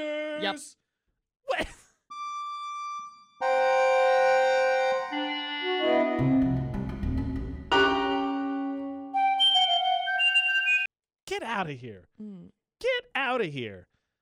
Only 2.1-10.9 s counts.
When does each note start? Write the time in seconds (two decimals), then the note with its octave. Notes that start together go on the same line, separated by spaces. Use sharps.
2.11 D6
3.41 C5 F#5 G5 A#5
5.12 D4
5.62 F#4
5.81 B3 E4 D#5
6.19 C3
6.42 F3
6.56 A2
6.74 G3
6.89 F4
7.03 D1
7.17 C#4
7.36 A1
7.72 C#4 G4 C#5 G5 A#5 F#6
9.14 G5
9.39 G7
9.55 F#5
9.68 F5
9.80 F#5
10.07 G6
10.19 F7
10.34 F7
10.48 G6
10.66 D#7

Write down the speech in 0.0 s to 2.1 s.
Yep. What?